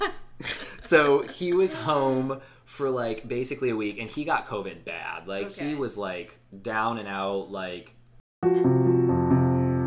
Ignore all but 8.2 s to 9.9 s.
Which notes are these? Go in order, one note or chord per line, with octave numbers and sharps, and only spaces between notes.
F3 F#4
C3
F3
F2
C3